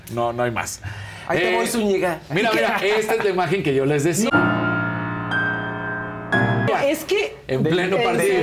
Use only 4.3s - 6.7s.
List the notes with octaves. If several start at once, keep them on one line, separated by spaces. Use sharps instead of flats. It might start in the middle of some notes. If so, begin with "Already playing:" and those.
A#1 G#2 F3 F6
G6
C2 A#2 G3 G#6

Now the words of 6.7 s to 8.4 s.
No, es que En De- pleno de partido.